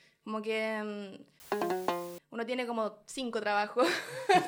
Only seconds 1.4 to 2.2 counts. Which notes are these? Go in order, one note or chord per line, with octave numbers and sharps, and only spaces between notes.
G#3
F3
F#3
F3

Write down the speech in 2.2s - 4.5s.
uno tiene como cinco trabajos